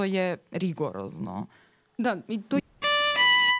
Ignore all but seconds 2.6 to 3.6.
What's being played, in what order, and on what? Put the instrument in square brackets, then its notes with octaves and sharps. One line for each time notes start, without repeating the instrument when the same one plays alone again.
[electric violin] D5
B5